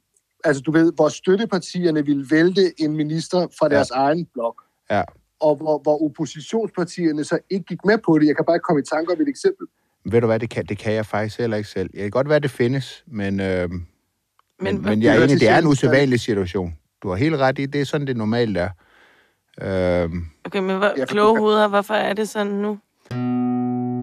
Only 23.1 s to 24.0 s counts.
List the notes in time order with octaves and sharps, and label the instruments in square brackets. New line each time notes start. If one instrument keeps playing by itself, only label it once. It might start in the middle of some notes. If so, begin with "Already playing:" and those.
[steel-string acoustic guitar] B2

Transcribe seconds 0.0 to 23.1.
altså du ved, hvor støttepartierne ville vælte en minister fra deres ja. egen blok, Ja. Og hvor, hvor oppositionspartierne så ikke gik med på det. Jeg kan bare ikke komme i tanke om et eksempel. Ved du hvad, det kan, det kan jeg faktisk heller ikke selv. Jeg kan godt være, det findes, men, øh, men, men, men jeg er enig, det er en usædvanlig situation. Du har helt ret i, det er sådan, det normalt er. Øh, Okay, men hvor, Jeg- kloge hoveder, hvorfor er det sådan nu?